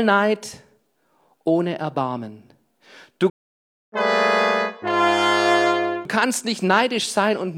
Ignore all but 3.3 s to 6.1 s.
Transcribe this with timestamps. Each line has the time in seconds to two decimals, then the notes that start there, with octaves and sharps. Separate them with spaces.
3.95 G3 A3 A#3 G#4 B4
4.84 G#2 F4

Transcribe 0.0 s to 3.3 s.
Neid, ohne Erbarmen. Du